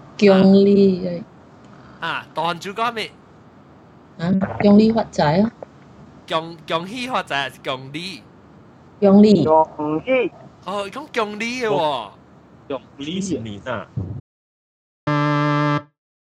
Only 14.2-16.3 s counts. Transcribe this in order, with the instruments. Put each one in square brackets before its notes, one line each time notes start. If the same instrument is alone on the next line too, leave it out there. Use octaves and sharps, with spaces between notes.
[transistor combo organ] D3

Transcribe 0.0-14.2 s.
恭喜啊！当主讲咩？啊，恭喜发财啊！恭恭喜发财还是恭喜？恭喜！恭喜！哦，讲恭喜嘅喎。恭喜新年啊！